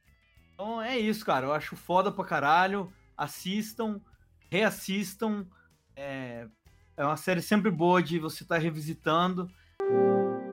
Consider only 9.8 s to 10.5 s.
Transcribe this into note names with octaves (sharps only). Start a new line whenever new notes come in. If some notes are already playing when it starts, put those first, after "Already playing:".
Already playing: G4
A#2 G3 C4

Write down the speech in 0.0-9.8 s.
Então é isso, cara. Eu acho foda pra caralho. Assistam, reassistam. É, é uma série sempre boa de você estar revisitando.